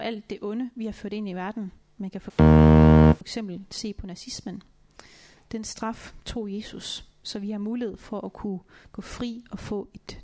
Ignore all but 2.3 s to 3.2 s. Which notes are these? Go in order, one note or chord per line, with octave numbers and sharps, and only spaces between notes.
D#2